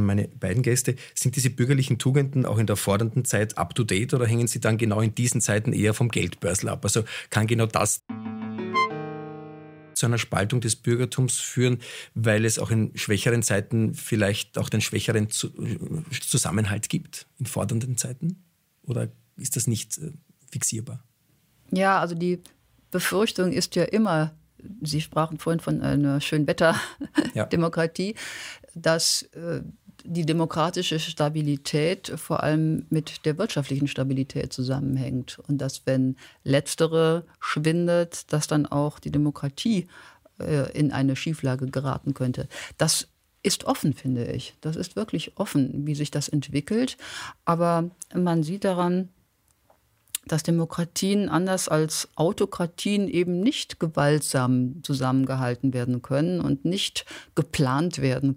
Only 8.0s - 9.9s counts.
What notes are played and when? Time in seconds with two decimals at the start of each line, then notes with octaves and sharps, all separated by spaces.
8.09 A2
8.25 A2
8.42 A2
8.58 F#3
8.74 A3 C6
8.90 D#3